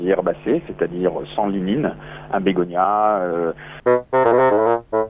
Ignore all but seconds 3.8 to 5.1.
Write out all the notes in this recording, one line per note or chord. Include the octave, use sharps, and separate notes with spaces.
B2
C3
A#2
B2
C3
G#2
A2
A#2
A2